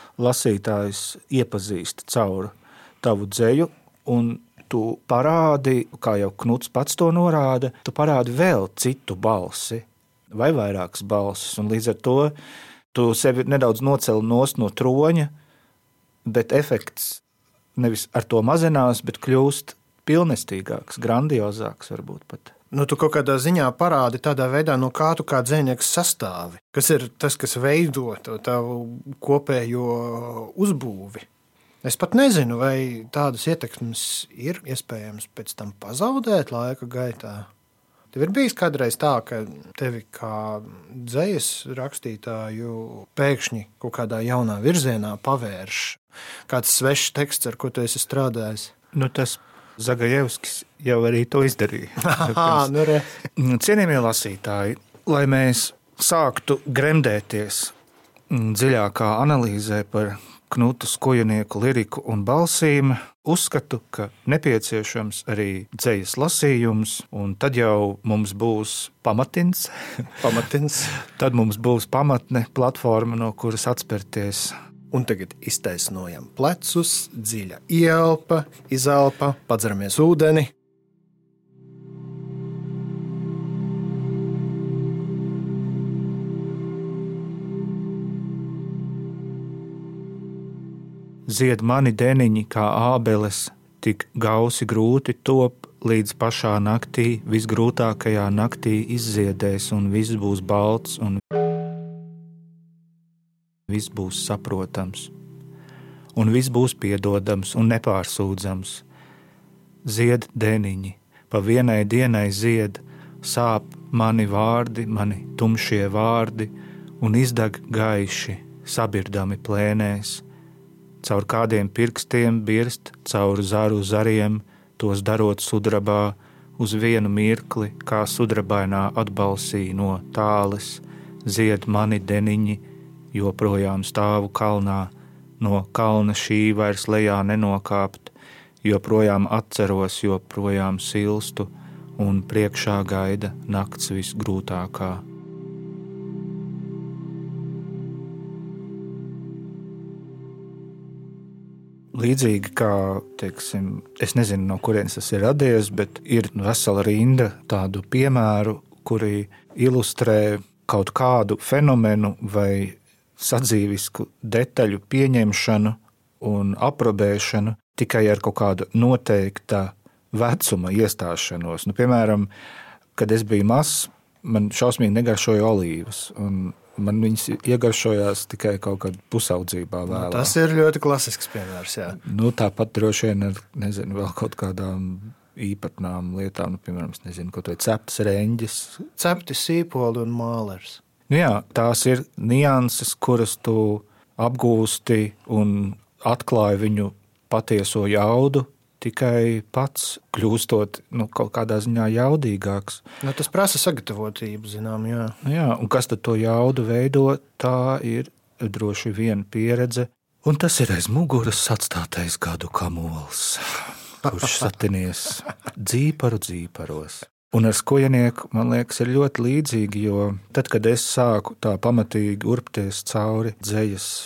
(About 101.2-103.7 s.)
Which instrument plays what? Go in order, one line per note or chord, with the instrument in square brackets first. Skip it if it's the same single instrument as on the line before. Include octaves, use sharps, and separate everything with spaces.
[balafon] E3 G#4 F#5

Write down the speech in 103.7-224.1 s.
viss būs saprotams, un viss būs piedodams un nepārsūdzams. Zied deniņi, pa vienai dienai zied, sāp mani vārdi, mani tumšie vārdi, un izdeg gaiši, sabirdami plēnēs caur kādiem pirkstiem birst, caur zaru zariem, tos darot sudrabā, uz vienu mirkli, kā sudrabainā atbalsī no tāles, zied mani deniņi, joprojām stāvu kalnā, no kalna šī vairs lejā nenokāpt, joprojām atceros, joprojām silstu, un priekšā gaida nakts visgrūtākā. Līdzīgi kā, teiksim, es nezinu, no kurienes tas ir radies, bet ir vesela rinda tādu piemēru, kuri ilustrē kaut kādu fenomenu vai sadzīvisku detaļu pieņemšanu un aprobēšanu tikai ar kaut kādu noteikta vecuma iestāšanos. Nu, piemēram, kad es biju mazs, man šausmīgi negaršoja olīvas. Man viņas iegaršojās tikai kaut kad pusaudzībā. Vēlā. Nu, tas ir ļoti klasisks piemērs. Jā. Nu, tāpat droši vien ar nezinu, vēl kaut kādām īpatnām lietām, nu, piemēram, nezinu, kaut vai ceptas reņģis. Cepti sīpoli un mālers. Nu, jā, tās ir nianses, kuras tu apgūsti un atklāji viņu patieso jaudu tikai pats kļūstot nu, kaut kādā ziņā jaudīgāks. Nu, tas prasa sagatavotību, zinām, jā. jā. Un kas tad to jaudu veido? Tā ir droši vien pieredze, un tas ir aiz muguras atstātais gadu kamols, kurš satinies dzīparu dzīparos. Un ar skojanieku, man liekas, ir ļoti līdzīgi, jo tad, kad es sāku tā pamatīgi urpties cauri dzejas